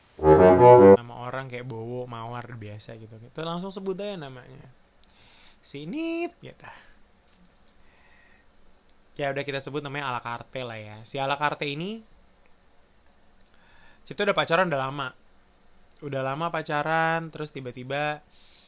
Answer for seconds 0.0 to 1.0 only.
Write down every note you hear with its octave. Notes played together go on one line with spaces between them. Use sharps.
D#2
F#2
B2
G2